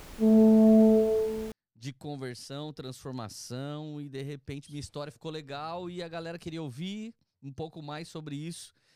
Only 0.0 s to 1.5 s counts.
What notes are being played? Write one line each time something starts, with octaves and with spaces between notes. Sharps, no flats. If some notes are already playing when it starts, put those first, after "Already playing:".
A3